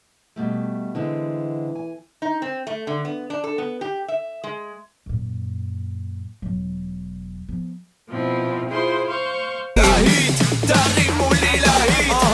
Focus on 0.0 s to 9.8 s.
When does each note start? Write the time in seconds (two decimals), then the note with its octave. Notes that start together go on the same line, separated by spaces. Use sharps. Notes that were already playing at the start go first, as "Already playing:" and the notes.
0.36 B2 G3 A3
0.95 D3 E3 G#3 C4
1.75 G#5
2.22 D#4
2.42 C4
2.67 A3
2.87 D3
3.05 B3
3.30 D4
3.44 A4
3.58 B3
3.81 G4
4.08 E5
4.44 G#3
5.06 F#2 A#2
6.42 E1 F#3
7.49 F3 B3
8.09 B2 F3 C4 E4 F4
8.67 E4 F4 G#4 C5 C6
9.07 C5 F5 C6 C#6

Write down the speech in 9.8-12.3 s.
להיט, תרימו לי להיט,